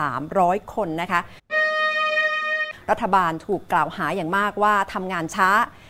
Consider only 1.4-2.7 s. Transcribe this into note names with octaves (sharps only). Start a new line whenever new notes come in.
D#5